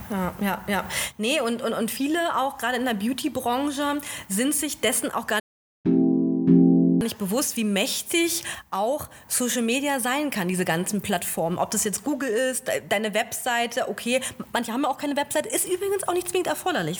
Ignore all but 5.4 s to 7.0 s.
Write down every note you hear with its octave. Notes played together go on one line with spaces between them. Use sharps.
F3 A3 C4 E4 G4
F3 A3 C4 E4 G4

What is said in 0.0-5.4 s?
Ja, ja, ja. Nee, und, und, und viele auch gerade in der Beauty-Branche sind sich dessen auch gar